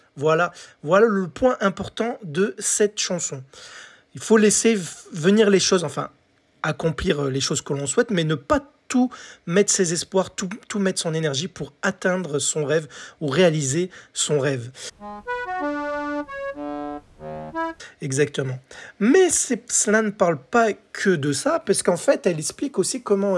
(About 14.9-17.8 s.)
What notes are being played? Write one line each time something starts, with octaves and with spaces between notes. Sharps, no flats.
G#3
B4
F#4
D4
C#5
D3
D#2
E4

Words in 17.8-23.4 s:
Exactement. Mais cela ne parle pas que de ça, parce qu'en fait, elle explique aussi comment